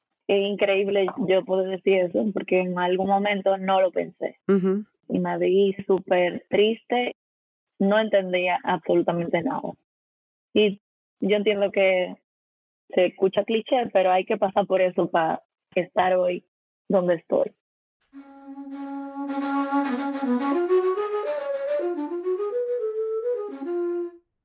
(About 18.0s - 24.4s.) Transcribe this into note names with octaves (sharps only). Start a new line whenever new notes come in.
C#4
C#4
C#4
C#4
C#4
B3
C#4
C#4
B3
C#4
F4
F#4
F#4
G#4
G#4
D5
C#5
C#5
D5
F4
D4
F4
F#4
G#4
B4
B4
A4
A4
B4
G#4
C#4
F4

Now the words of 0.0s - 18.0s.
Es increíble yo poder decir eso, porque en algún momento no lo pensé. Y me vi súper triste, no entendía absolutamente nada. Y yo entiendo que se escucha cliché, pero hay que pasar por eso para estar hoy donde estoy.